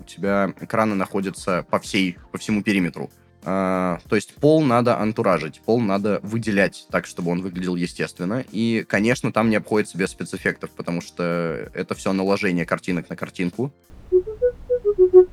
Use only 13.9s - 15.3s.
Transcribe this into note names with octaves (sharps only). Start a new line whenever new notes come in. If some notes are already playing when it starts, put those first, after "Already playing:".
F#4
A4
B4
B4
G#4
F#4
F#4